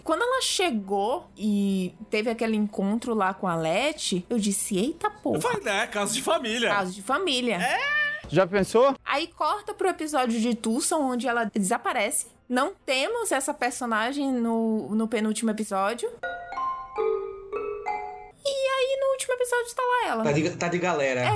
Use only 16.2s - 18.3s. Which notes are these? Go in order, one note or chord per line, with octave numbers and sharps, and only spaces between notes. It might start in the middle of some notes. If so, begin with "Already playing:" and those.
C5 F5
G5 C6
G4 A4 G#5
G#4 A#4
F#5 G#5